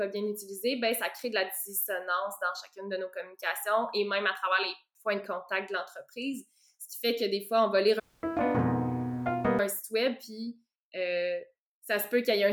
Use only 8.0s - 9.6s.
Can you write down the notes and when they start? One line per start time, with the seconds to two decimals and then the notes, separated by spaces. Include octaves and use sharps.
8.23 E4
8.37 B3 D4 D#4 F4
8.54 F2 G#2 B2 D#3 B3
9.26 F4 F5
9.45 G3 A#3 B3 D#5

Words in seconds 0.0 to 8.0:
pas bien utilisé, ben ça crée de la dissonance dans chacune de nos communications et même à travers les points de contact de l'entreprise. Ce qui fait que des fois, on va lire